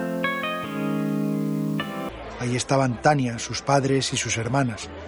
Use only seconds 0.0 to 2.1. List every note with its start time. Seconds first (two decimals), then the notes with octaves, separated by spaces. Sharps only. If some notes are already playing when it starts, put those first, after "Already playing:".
Already playing: F3 A3 C4
0.24 C#5
0.43 D#5
0.63 D#3 G#3 C#4
1.80 E3 G3 C4 D5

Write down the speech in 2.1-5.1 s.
Ahí estaban Tania, sus padres y sus hermanas,